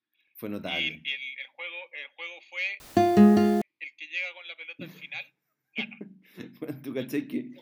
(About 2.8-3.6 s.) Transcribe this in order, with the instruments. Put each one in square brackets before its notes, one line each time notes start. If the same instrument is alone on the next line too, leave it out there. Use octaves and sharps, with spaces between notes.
[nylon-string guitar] F4
G#3
F4